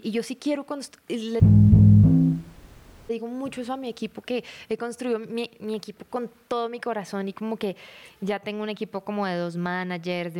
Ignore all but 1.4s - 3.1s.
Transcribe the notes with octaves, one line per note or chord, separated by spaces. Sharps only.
G#2 E3 G#3
G#2 E3 G#3
E3 C4